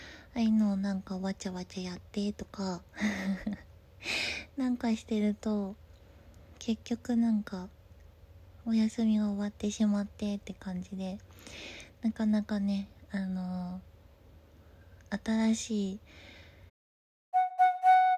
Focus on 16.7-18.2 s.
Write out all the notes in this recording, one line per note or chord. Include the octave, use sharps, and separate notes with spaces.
F#5
F#5
F#5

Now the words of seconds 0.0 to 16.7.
ああいうのをなんかわちゃわちゃやってとか、なんかしてると、結局なんか、お休みが終わってしまってって感じで、なかなかね、あの新しい、